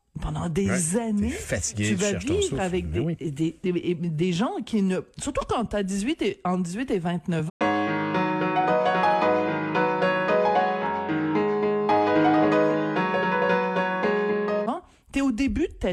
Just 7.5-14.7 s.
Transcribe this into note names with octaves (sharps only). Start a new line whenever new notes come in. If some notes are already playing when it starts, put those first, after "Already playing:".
G#2 C#5
D#3
F#3
F#3
F#5
F#3 B4 D#5
C#5 F#5
F#3
D#5 G#5
G#2 B4 D#5
D#3
F#3 B4
F#3 C#5
G#3 B4 D#5
G#5
G#3 C#5 F#5
F#2
D#3
G#3
G#3
G#2 D#5 G#5
B4 D#5
D#3
F#5
D#5
G#3 C#5
B4 D#5
G#3
F#3 C#5
C#5
F#3
B4
C#5
F#3 B4
F#3 C#5
G#3 C#5
G#3
D#5